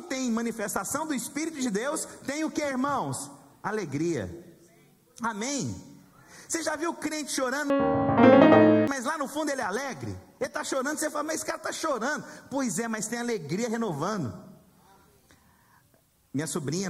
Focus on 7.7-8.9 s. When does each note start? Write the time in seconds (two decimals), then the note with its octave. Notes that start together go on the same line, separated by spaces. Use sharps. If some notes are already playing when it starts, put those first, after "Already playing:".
Already playing: C#4
7.79 D#2
7.93 A1
8.08 A1
8.18 A#3
8.23 A2 C4
8.32 C#4
8.38 F3 D#4
8.52 A2 D#4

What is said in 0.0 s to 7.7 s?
tem manifestação do Espírito de Deus, tem o que, irmãos? Alegria, amém? Você já viu o crente chorando,